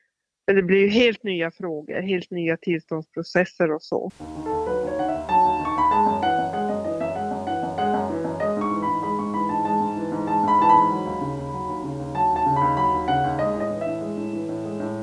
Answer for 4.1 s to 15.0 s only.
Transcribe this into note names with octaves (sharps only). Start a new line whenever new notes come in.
D#2
D#3
A4
D#2
F#3 B4
D#2 C#5
D#3 F#5
E5
D#2
F#3 A5
D#2
D#3
C#6
D#2 B5
G#3 A5
F#2
E3 F#5
F#2
G#3 F#5
F#2 D#5
E3 D#5
F#2 E5
G#3 F#5
F#2
E3 F#5
F#2
G#3 F#5
F#2
E3
F#2
G#3 D#5
G#2 C#6
E3
G#2 B5
G#3 B5
G#2 C#6
E3 B5
G#2 A5
G#3 A5
G#2
E3
G#2
G#3 A5
G#2 B5
E3 A5
G#2 B5
F#3
D#2
C#3
D#2
F#3
D#2
C#3
D#2
F#3 A5
D#2
A5
C#3
D#2 B5
F#3 B5
D#2
C#3 F#5
D#2
G#3 D#5
A2
D#5
E3
E5
A2
G#3
A2
E3
A2
G#3
A2